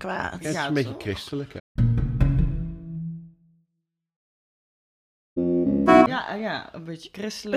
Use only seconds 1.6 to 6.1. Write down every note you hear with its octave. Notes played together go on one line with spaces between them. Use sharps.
A#2
C#3
C#3
E3
F2
C#2
B1 E4 F#4